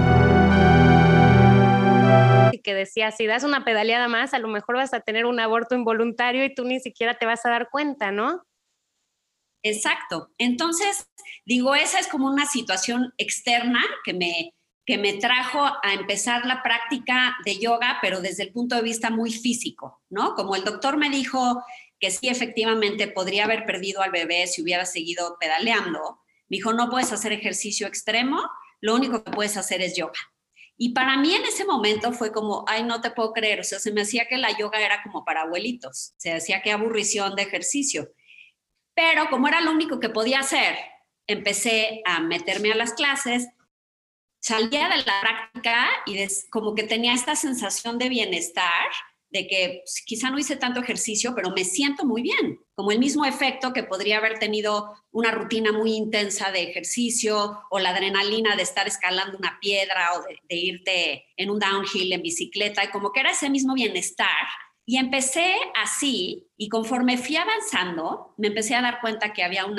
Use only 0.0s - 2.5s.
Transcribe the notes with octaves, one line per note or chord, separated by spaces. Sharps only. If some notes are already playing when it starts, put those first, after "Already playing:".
Already playing: E2 B2 G3 F#5
G5
B2 G3
E5